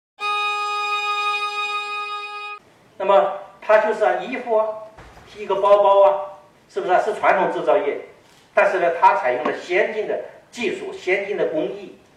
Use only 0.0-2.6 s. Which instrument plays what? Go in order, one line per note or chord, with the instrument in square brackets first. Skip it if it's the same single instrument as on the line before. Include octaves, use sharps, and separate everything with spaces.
[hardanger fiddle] G#4 D#6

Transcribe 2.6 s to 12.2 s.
那么。它就是，衣服啊，一个包包啊，是不是啊？是传统制造业，但是呢，它采用了先进的技术、先进的工艺，